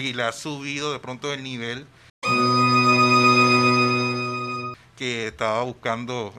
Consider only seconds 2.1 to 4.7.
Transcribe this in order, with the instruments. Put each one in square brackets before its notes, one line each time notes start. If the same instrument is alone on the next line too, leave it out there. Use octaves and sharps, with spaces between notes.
[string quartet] B2 D#6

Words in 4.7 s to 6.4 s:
que estaba buscando.